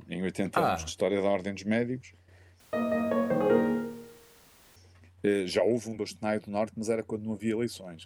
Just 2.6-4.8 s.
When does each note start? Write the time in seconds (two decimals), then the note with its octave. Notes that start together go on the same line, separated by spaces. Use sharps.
2.73 A#3 D#5
2.91 A#3 D#5
3.11 A#3 C#5
3.30 D#3 C5
3.41 G#4
3.49 A#2 A#4